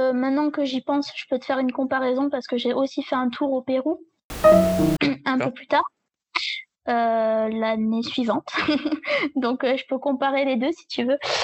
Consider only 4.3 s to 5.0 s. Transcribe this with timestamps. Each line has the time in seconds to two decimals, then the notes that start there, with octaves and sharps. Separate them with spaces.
4.44 D#5
4.51 F#2 E5
4.79 D#3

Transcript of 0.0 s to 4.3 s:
maintenant que j'y pense, je peux te faire une comparaison parce que j'ai aussi fait un tour au Pérou